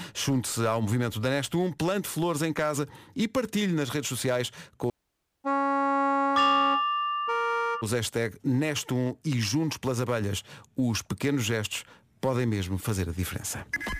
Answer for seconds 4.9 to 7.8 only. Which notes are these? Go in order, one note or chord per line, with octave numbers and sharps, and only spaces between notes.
C#4
D6 A6 F7
A#4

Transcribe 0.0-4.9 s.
Junte-se ao movimento da Nest1, plante flores em casa e partilhe nas redes sociais com